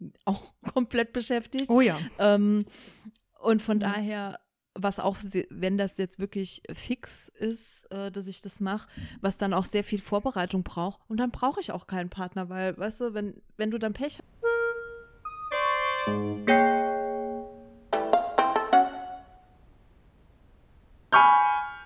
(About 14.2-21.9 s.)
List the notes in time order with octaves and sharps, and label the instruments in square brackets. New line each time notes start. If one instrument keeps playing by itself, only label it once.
[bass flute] A#4
[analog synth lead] D#6
[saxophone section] C5 D5 [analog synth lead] C#6
[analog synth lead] G#2
[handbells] A#3 G#4 C#5 G5 G6 C7
[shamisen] E3 G3 A3
F5
E3 C4
A4
C#4 F#4 F#5
[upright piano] G#5 B5 C#6 F6 G6